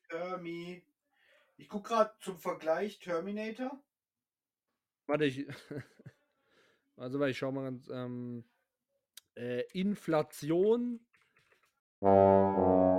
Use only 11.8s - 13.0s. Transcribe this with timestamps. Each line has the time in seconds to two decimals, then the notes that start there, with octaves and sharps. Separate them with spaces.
12.04 G2
12.56 F#2